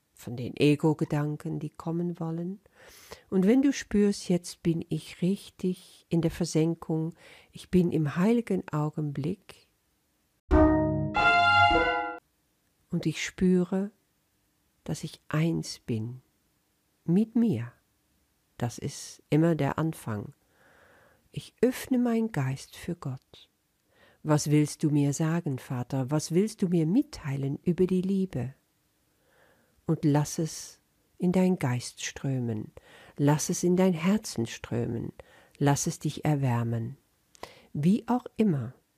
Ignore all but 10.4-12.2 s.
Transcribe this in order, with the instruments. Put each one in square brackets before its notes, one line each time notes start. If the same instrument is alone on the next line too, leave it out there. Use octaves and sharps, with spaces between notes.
[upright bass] D2 G#2 [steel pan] D#4 F#4
[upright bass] G2 [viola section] F5 [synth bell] G#5
[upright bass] D#4 [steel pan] E4 B4